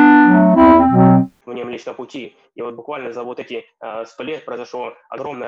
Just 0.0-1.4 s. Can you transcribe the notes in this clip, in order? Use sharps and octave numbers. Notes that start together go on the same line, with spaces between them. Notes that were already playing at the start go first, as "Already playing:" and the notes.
Already playing: B3 D4
F#3 A3
E2 C4 E4
C4
B2 F#3
C4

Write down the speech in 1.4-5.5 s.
вне Млечного Пути. И вот буквально за вот эти сто лет произошло огромное